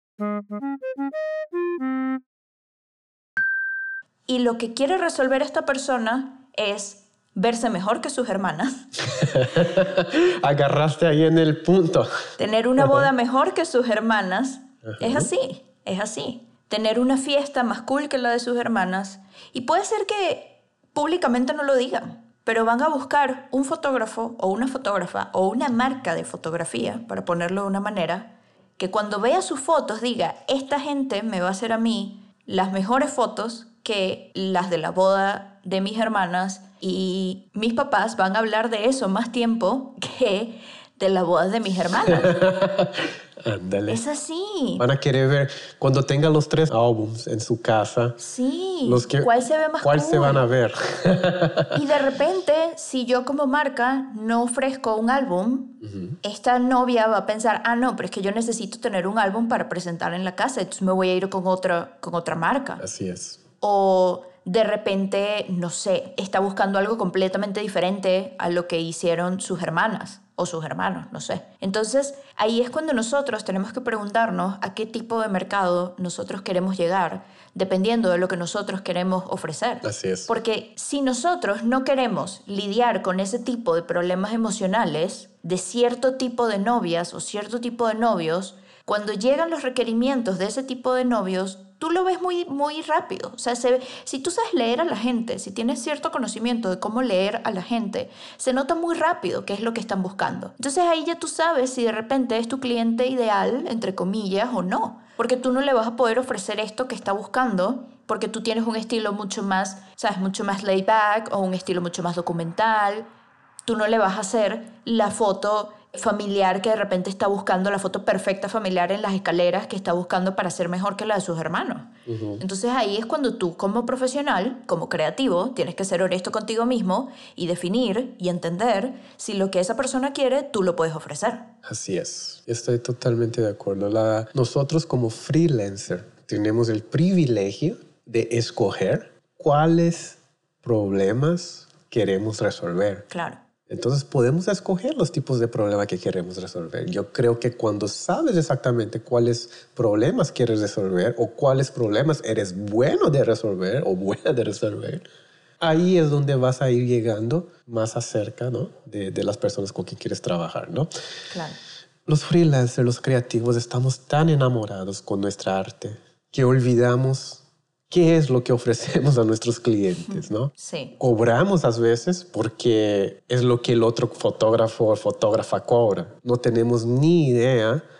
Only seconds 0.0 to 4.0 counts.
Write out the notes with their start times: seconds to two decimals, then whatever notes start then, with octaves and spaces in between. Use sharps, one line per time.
0.19 G#3
0.50 G#3
0.61 C#4
0.82 C5
0.97 C#4
1.13 D#5
1.52 F4
1.79 C4
3.37 G6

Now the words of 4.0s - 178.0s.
Y lo que quiere resolver esta persona es verse mejor que sus hermanas. Agarraste ahí en el punto. Tener una boda mejor que sus hermanas. Es así, es así. Tener una fiesta más cool que la de sus hermanas. Y puede ser que públicamente no lo digan, pero van a buscar un fotógrafo o una fotógrafa o una marca de fotografía, para ponerlo de una manera, que cuando vea sus fotos diga, esta gente me va a hacer a mí las mejores fotos que las de la boda de mis hermanas y mis papás van a hablar de eso más tiempo que de la boda de mis hermanas. Ándale. Es así. Van a querer ver cuando tengan los tres álbums en su casa. Sí. Los que, ¿Cuál se ve más ¿Cuál se van a ver? y de repente, si yo como marca no ofrezco un álbum, esta novia va a pensar, ah, no, pero es que yo necesito tener un álbum para presentar en la casa, entonces me voy a ir con otra, con otra marca. Así es. O de repente, no sé, está buscando algo completamente diferente a lo que hicieron sus hermanas o sus hermanos, no sé. Entonces, ahí es cuando nosotros tenemos que preguntarnos a qué tipo de mercado nosotros queremos llegar, dependiendo de lo que nosotros queremos ofrecer. Así es. Porque si nosotros no queremos lidiar con ese tipo de problemas emocionales de cierto tipo de novias o cierto tipo de novios, cuando llegan los requerimientos de ese tipo de novios, tú lo ves muy, muy rápido. O sea, se, si tú sabes leer a la gente, si tienes cierto conocimiento de cómo leer a la gente, se nota muy rápido qué es lo que están buscando. Entonces ahí ya tú sabes si de repente es tu cliente ideal, entre comillas, o no. Porque tú no le vas a poder ofrecer esto que está buscando porque tú tienes un estilo mucho más, sabes, mucho más laid back o un estilo mucho más documental. Tú no le vas a hacer la foto familiar que de repente está buscando la foto perfecta familiar en las escaleras que está buscando para ser mejor que la de sus hermanos. Entonces ahí es cuando tú como profesional, como creativo, tienes que ser honesto contigo mismo y definir y entender si lo que esa persona quiere tú lo puedes ofrecer. Así es, estoy totalmente de acuerdo. La, nosotros como freelancer tenemos el privilegio de escoger cuáles problemas queremos resolver. Claro. Entonces podemos escoger los tipos de problemas que queremos resolver. Yo creo que cuando sabes exactamente cuáles problemas quieres resolver o cuáles problemas eres bueno de resolver o buena de resolver, ahí es donde vas a ir llegando más acerca ¿no? de, de las personas con quien quieres trabajar. ¿no? Claro. Los freelancers, los creativos, estamos tan enamorados con nuestra arte que olvidamos qué es lo que ofrecemos a nuestros clientes, ¿no? Sí. Cobramos a veces porque es lo que el otro fotógrafo o fotógrafa cobra. No tenemos ni idea